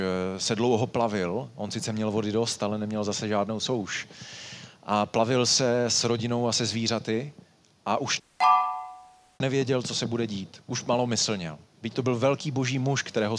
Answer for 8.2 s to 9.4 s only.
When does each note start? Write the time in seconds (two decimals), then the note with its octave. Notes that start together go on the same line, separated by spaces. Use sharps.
8.40 F#5 A5 B5 D6